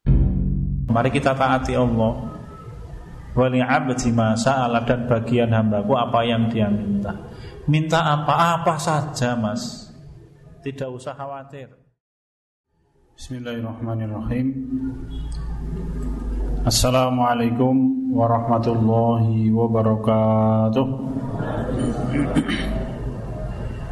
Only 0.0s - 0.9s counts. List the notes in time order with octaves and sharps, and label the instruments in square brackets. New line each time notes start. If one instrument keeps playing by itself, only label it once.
[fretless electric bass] F#1 C2